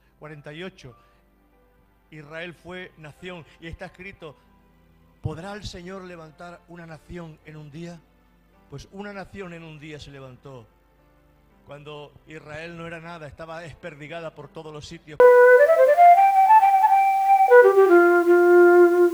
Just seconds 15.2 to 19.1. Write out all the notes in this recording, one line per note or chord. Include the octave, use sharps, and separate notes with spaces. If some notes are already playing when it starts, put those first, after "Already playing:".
Already playing: B4
D5
E5
C5
D5
F5
G5
G5
A5
G5
G5
A5
G5
B4
G4
G4
F4
F4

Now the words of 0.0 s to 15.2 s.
48. Israel fue nación y está escrito, ¿podrá el Señor levantar una nación en un día? Pues una nación en un día se levantó cuando Israel no era nada, estaba desperdigada por todos los sitios,